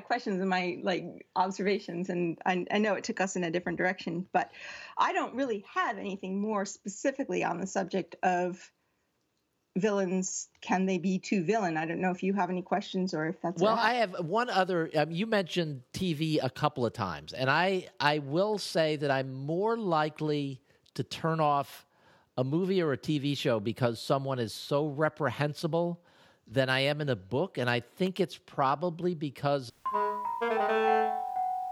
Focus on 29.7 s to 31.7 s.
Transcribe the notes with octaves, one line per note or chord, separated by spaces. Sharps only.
C6
G#3 B5
A#5
A#3
A3
G#3 G5
A3
G5
F#5
F#5